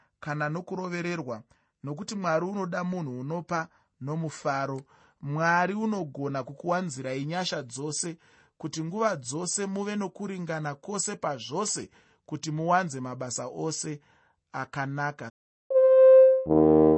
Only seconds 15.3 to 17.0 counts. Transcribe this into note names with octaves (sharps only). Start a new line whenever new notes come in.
C5
D#2